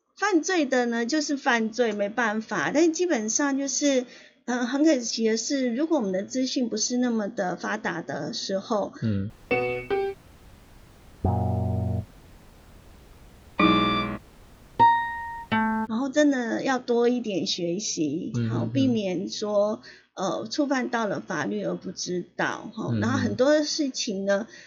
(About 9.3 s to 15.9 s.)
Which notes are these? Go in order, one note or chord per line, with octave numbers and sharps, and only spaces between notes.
B2 B3 C#7 E7
G4
F#2 A#2
B1 F#3 G#3 D#4 E4 D6
A#5
A3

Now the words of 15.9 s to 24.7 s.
然后真的要多一点学习，好、避免说呃触犯到了法律而不知道，哈、嗯然后很多的事情呢，